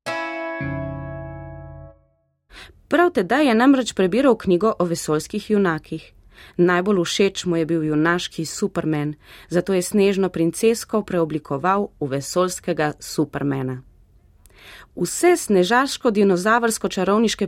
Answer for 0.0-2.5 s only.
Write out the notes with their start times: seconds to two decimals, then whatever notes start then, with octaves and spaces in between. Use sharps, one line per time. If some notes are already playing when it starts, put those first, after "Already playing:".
0.06 C#4 E4 F5
0.61 G#1 F2 C#3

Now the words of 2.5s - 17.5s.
Prav tedaj je namreč prebiral knjigo o vesoljskih junakih. Najbolj všeč mu je bil junaški Superman, zato je snežno princesko preoblikoval v vesoljskega Supermana. Vse snežaško-dinozavrsko-čarovniške